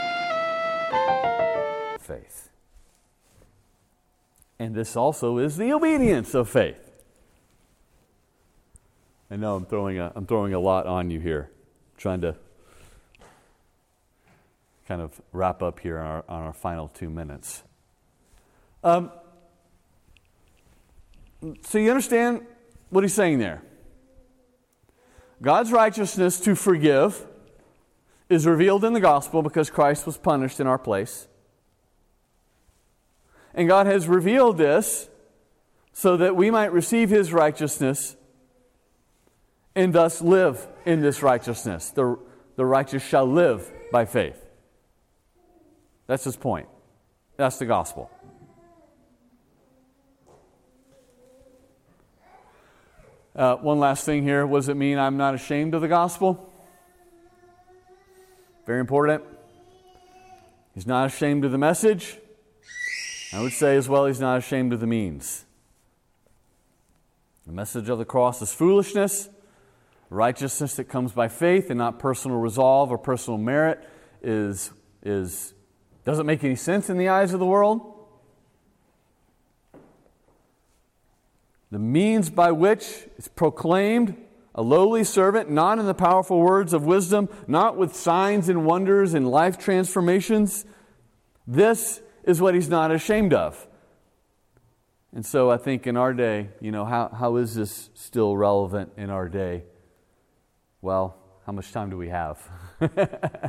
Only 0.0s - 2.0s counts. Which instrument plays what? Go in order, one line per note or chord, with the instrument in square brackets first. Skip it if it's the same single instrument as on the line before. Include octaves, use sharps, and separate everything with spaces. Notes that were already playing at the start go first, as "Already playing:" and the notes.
Already playing: [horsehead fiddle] F5
E5
[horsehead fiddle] C5 [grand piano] A5
[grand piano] G5
[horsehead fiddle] A#4 [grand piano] F5
[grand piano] E5
[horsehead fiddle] A4 [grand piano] D5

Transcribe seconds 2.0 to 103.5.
faith. And this also is the obedience of faith. I know I'm throwing a, I'm throwing a lot on you here trying to kind of wrap up here on our, on our final two minutes. Um, so you understand what he's saying there? God's righteousness to forgive is revealed in the gospel because Christ was punished in our place. And God has revealed this so that we might receive his righteousness and thus live in this righteousness. The, the righteous shall live by faith. That's his point. That's the gospel. Uh, one last thing here. What does it mean I'm not ashamed of the gospel? Very important. He's not ashamed of the message. I would say as well, he's not ashamed of the means. The message of the cross is foolishness. Righteousness that comes by faith and not personal resolve or personal merit is, is, doesn't make any sense in the eyes of the world. The means by which is proclaimed a lowly servant, not in the powerful words of wisdom, not with signs and wonders and life transformations. This is what he's not ashamed of. And so I think in our day, you know, how, how is this still relevant in our day? Well, how much time do we have?